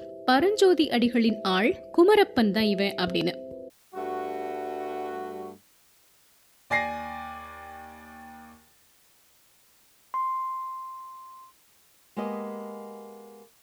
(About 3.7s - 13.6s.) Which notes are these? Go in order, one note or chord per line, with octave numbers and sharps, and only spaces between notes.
G2 G3 A3 F#4
D#2 D5 G#5 A#6 C7
C6
G#3 A#3 B3 G4 D#5